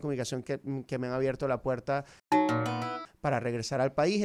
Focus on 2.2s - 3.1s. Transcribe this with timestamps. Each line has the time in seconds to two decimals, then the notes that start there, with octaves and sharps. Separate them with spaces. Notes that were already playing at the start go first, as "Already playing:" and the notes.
2.32 F#3 D#4
2.49 A#2
2.66 B3
2.82 E4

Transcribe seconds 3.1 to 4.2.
para regresar al país.